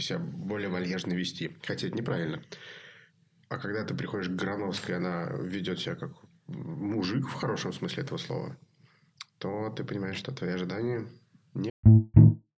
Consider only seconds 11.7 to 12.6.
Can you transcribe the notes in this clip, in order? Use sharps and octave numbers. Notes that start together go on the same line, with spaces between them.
A2
A2 D#3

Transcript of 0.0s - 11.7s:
себя более вальяжно вести. Хотя это неправильно. А когда ты приходишь к Грановской, она ведет себя как мужик в хорошем смысле этого слова, то ты понимаешь, что твои ожидания не